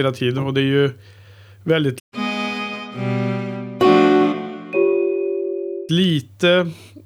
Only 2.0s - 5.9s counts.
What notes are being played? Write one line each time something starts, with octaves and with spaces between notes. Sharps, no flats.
G#3 B3 D#5
B2 G3
F3 A3 D4 F#4
F4 G4 C#5 D#7